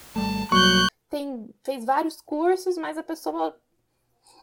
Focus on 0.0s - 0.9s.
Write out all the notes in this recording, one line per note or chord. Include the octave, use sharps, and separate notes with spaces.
G#1 G3 A3 A5
B1 F#3 G3 A#3 C#6 F#6 G6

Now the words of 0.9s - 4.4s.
tem, fez vários cursos, mas a pessoa,